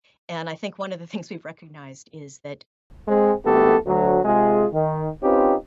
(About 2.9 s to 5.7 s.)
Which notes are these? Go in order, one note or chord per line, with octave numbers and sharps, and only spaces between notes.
G#3 C4
G#1 G2 A3 B3 G4 A4
D2 F#3
C3 G#3 F4 G#4
D#3
C4 C#4 D#4 F4 G4 B4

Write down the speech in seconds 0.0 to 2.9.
And I think one of the things we've recognized is that